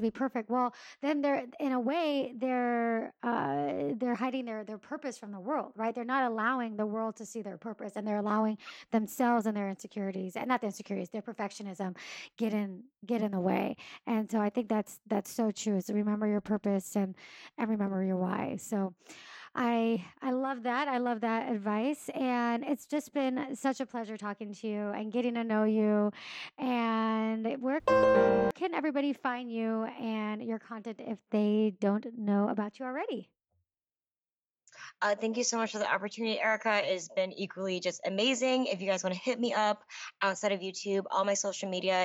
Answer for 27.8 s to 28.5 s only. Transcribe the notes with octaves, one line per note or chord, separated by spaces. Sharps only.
A2 C5
C5
G3 A#3 A#4